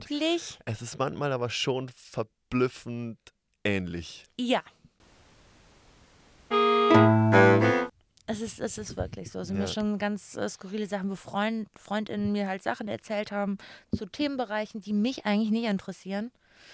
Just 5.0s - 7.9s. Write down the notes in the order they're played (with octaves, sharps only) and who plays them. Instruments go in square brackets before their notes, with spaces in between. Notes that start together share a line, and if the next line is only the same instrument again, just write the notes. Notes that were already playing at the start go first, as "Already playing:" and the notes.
[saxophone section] A#3 G#4
[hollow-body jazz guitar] A2 E4
[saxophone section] G2
F2 B3